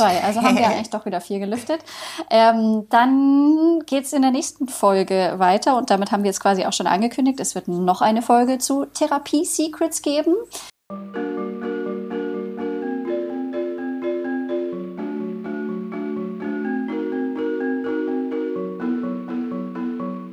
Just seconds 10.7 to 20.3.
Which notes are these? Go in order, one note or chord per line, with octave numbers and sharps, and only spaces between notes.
G3
A#3 D4 F#4 A#4
G3
A#3 D4 F#4 A#4
G3
A#3 D4 F#4 A#4
G3
A#3 D4 F#4 A#4
C4
F4 A4 D5
C4
F4 A4 D5
C4
F4 A4 D5
C4
F4 A4 D5
F#3
A3 D4 F#4
F#3
A3 D4 F#4
F#3
A3 D4 F#4
F#3
A3 D4 F#4
C4
D#4 F#4 A#4
C4
D#4 F#4 A#4
C4
D#4 F#4 A#4
C4
D#4 F#4 A#4
F#3
B3 E4 A4
F#3
B3 E4 A4
F#3
B3 E4 A4
F#3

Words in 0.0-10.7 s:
zwei, also haben wir eigentlich doch wieder vier gelüftet. Ähm, dann geht's in der nächsten Folge weiter und damit haben wir jetzt quasi auch schon angekündigt, es wird noch eine Folge zu Therapie-Secrets geben.